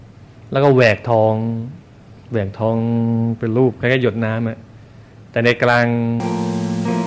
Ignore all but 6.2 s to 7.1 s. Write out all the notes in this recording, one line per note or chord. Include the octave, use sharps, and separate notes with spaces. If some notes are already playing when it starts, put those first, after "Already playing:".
Already playing: A2 F3 A#3 G5
A2 F3 A#3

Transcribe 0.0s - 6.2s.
แล้วก็แหวกทองแหวกทองเป็นรูปคล้ายๆหยดน้ำอะแต่ในกลาง